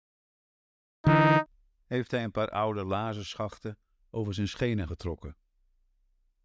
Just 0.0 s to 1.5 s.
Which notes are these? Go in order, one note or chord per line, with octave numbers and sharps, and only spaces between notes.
D3 E3 D#4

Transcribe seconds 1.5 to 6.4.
heeft hij een paar oude lazenschachten over zijn schenen getrokken.